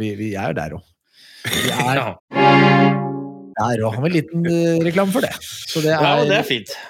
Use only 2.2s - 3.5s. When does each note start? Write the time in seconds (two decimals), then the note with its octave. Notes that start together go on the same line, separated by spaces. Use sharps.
2.33 C#3 G3 C#4 F4